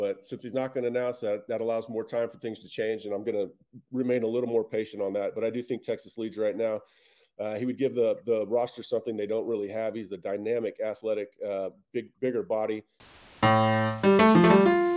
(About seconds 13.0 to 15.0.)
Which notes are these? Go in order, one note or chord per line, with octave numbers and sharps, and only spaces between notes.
A2
G3
A3
F3
A3
G3
F4